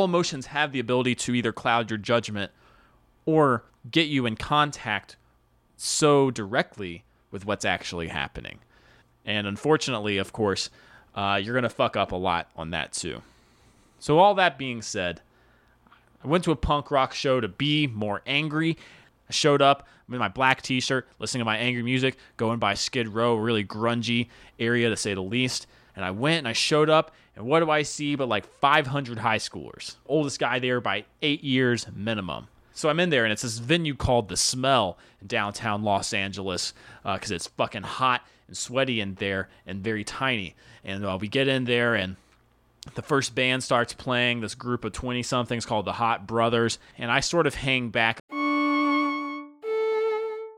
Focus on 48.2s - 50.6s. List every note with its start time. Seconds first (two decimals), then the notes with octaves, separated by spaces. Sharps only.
48.33 D4 C#6
49.64 A4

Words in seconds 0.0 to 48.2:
emotions have the ability to either cloud your judgment or get you in contact so directly with what's actually happening. And unfortunately, of course, uh, you're going to fuck up a lot on that too. So, all that being said, I went to a punk rock show to be more angry. I showed up in my black t shirt, listening to my angry music, going by Skid Row, really grungy area to say the least. And I went and I showed up, and what do I see but like 500 high schoolers? Oldest guy there by eight years minimum. So I'm in there, and it's this venue called The Smell in downtown Los Angeles because it's fucking hot and sweaty in there and very tiny. And uh, we get in there, and the first band starts playing this group of 20 somethings called the hot brothers. And i sort of hang back